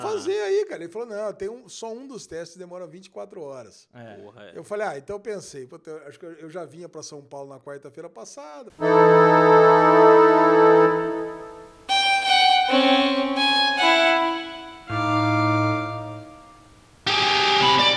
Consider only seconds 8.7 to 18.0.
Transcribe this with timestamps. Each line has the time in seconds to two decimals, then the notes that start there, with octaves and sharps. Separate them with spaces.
8.81 E3 D#4 E4 A4
11.89 G5
12.24 F#5 G5
12.69 C4 C#4
13.37 G#5
13.78 E4 F#5
14.89 A2 D#4 F5 D6
17.07 G4 G#4
17.61 C3 B5
17.79 D5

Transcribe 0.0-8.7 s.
fazer aí, cara. Ele falou, não, tem um, só um dos testes demora 24 horas. É. Porra, é. Eu falei, ah, então eu pensei, eu acho que eu já vinha pra São Paulo na quarta-feira passada.